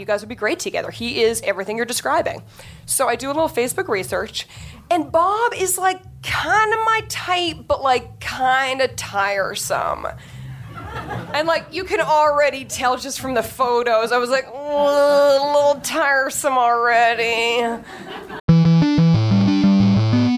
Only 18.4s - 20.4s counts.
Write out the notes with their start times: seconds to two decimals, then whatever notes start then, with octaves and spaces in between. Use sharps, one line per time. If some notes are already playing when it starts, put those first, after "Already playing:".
18.49 E3
18.65 E3
18.82 D4
18.98 E3
19.14 A2
19.31 G3
19.47 D4
19.64 G3
19.80 A2
19.96 A2
20.13 B3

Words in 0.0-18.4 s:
You guys would be great together. He is everything you're describing. So I do a little Facebook research, and Bob is like kind of my type, but like kind of tiresome. And like you can already tell just from the photos, I was like, a little tiresome already